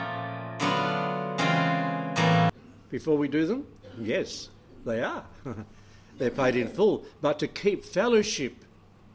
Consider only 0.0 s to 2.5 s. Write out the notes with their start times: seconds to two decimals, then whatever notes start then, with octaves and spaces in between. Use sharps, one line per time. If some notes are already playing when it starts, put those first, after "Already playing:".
Already playing: A#2 F3 A3 C#4
0.60 D3 F#3 B3 D4 F4
1.38 C#3 E3 G#3 C4 F4
2.16 A2 E3 G3 A#3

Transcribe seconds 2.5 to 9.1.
before we do them? Yes, they are. They're paid in full. But to keep fellowship